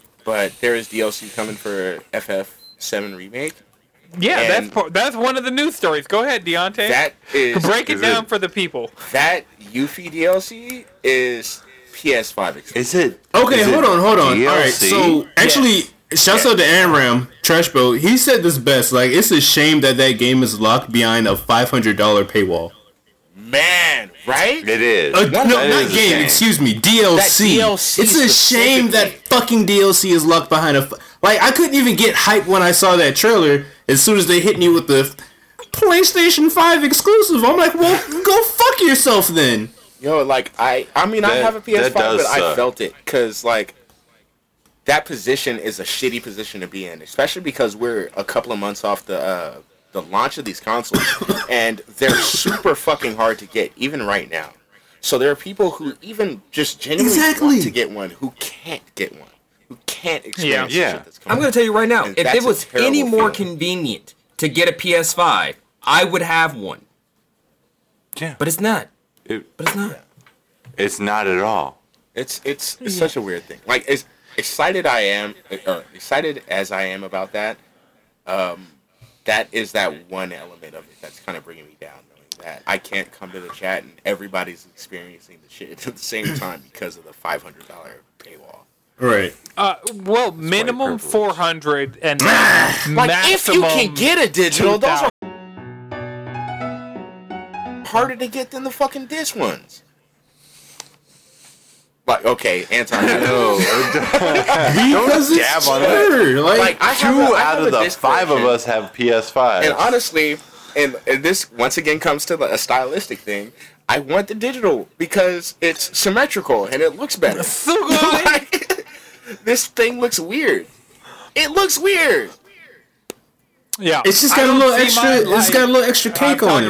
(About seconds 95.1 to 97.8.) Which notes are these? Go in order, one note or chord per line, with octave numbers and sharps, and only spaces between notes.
F#3
B2
B2 D5
B2
G#5
F#5
B3 E5
F#3
F#3 F#5
G#5
B3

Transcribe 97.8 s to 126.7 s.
harder to get than the fucking disc ones. Like okay, Anton, I know. Because it's dab on it. cheaper. Like, Like I Two have a- I out of the disc five of us have PS5. And honestly, and, and this once again comes to a stylistic thing. I want the digital because it's symmetrical and it looks better. Sugoi! Like, this thing looks weird. It looks weird. yeah, it's just got a little extra. It's got a little extra cake I've cake on talked it.